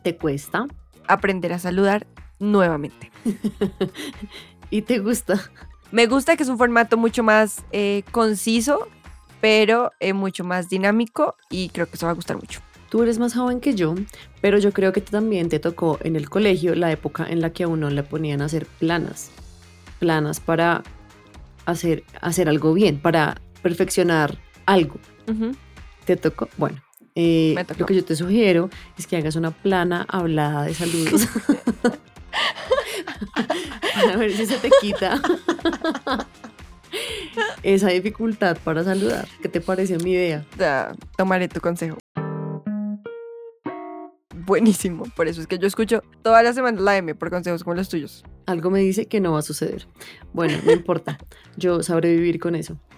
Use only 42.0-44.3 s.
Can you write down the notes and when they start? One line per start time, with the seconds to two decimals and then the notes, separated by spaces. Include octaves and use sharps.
42.17 D#3 G3 C4 A4
42.66 G#3
43.06 A#4
43.66 D#4 F#4 B4 C5 E5 F5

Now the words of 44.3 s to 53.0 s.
Buenísimo. Por eso es que yo escucho todas las semanas la M por consejos como los tuyos. Algo me dice que no va a suceder. Bueno, no importa. Yo sabré vivir con eso.